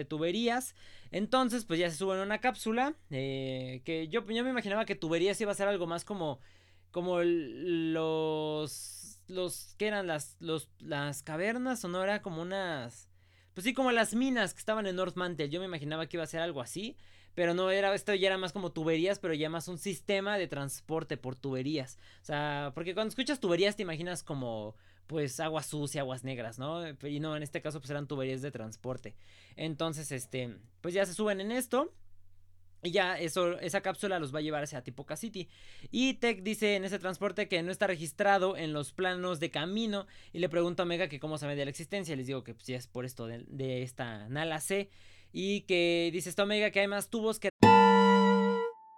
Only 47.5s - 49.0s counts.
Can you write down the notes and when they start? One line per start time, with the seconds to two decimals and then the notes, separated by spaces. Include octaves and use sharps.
47.63 G3 A#4 A5 B5